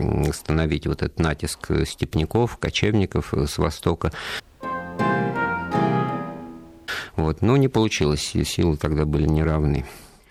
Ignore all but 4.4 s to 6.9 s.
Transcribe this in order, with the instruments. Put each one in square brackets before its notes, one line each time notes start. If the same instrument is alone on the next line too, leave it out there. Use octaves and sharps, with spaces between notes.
[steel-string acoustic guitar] F2 [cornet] C5
[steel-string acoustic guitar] C3 E3 G3 A#3 [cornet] C5
[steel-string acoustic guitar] F2 [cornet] A#4
[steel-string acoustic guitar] C3 E3 G3 A#3 [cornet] G#4
[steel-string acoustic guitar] E2